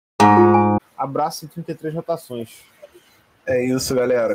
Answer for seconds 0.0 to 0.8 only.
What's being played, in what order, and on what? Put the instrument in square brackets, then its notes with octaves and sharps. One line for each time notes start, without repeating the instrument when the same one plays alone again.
[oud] G#2 [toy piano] G#4
[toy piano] F4
G#5